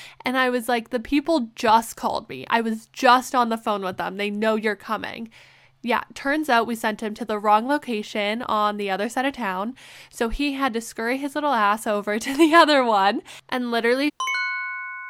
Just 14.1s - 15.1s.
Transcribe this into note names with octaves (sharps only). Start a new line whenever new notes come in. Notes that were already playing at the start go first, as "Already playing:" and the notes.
C6
C#7
F#6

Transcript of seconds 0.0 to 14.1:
And I was like, the people just called me. I was just on the phone with them. They know you're coming. Yeah, turns out we sent him to the wrong location on the other side of town. So he had to scurry his little ass over to the other one and literally